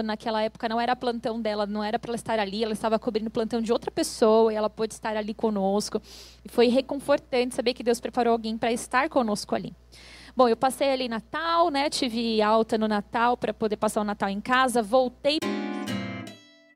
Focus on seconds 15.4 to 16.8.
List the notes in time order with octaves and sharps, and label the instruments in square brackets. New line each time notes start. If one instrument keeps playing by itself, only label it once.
[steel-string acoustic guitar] G#3 B3 C#4 D4 F4 G4
G2 A#2 C4 E4
E5